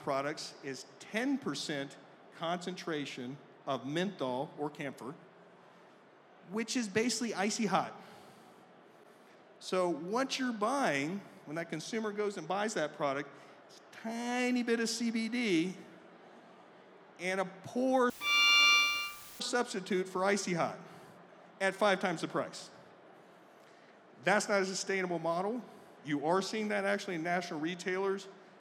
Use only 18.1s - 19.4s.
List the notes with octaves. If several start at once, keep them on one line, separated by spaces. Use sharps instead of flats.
D6 F6